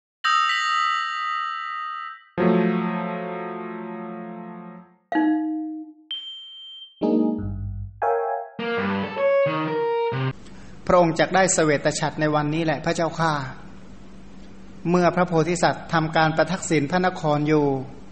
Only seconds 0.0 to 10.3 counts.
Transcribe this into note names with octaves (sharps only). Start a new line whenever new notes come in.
D#6 E6 G6 A#6 F#7
B6 F#7
F3 F#3 A3
D#4 F5
G7
F#3 G#3 A#3 D4 D#4 G#4
G#1 G2
A#4 C#5 E5 F5 G5 G#5
A#3
G2
A4
C#5
D#3
A#4
C3